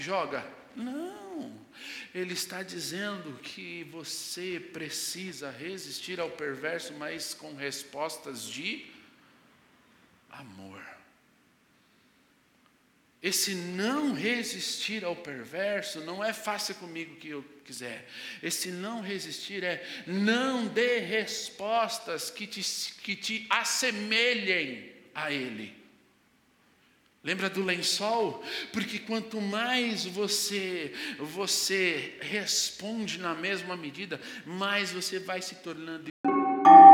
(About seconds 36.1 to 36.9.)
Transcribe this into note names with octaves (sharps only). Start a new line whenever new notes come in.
C#4 G4
D#4 E4 E5 G5 A5 D6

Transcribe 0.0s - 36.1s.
joga. Não, ele está dizendo que você precisa resistir ao perverso, mas com respostas de amor. Esse não resistir ao perverso não é faça comigo o que eu quiser. Esse não resistir é não dê respostas que te, que te assemelhem a ele. Lembra do lençol? Porque quanto mais você você responde na mesma medida, mais você vai se tornando